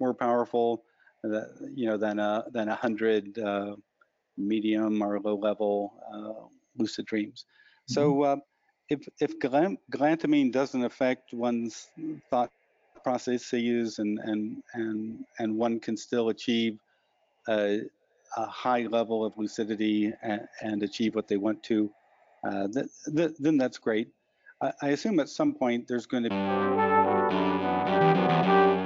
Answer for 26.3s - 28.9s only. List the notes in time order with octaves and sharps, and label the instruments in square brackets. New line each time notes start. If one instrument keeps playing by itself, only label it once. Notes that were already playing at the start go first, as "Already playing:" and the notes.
Already playing: [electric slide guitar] G2
[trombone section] C3 F#3 C4 G4
G3 D4 A4
G3 B3 F#4 A4
[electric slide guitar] F#2 [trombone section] D3 G3 D4
[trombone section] E3 B3 D4
[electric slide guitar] F#2 [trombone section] G3 D4 G4
[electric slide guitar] E2
[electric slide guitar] F#2 [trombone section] C3 E3 G3 B3 F#4
[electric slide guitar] E2
[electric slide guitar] F#2 [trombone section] G3 D4 G4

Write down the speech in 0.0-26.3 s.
more powerful, uh, you know, than a than a hundred uh, medium or low level uh, lucid dreams. So uh, if if galantamine doesn't affect one's thought processes and and and and one can still achieve a, a high level of lucidity and, and achieve what they want to, uh, th- th- then that's great. I, I assume at some point there's going to